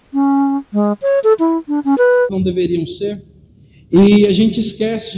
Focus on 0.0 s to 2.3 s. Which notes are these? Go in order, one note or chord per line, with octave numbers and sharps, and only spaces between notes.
C#4
G#3
C#5
A4
E4
D4
C#4
B4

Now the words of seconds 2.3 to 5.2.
não deveriam ser. E a gente esquece